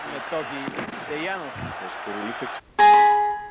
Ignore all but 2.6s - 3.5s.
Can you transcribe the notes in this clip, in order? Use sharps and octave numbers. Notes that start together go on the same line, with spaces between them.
G#4 A#5
B5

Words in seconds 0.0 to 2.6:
Методи Деянов. По-скоро Литекс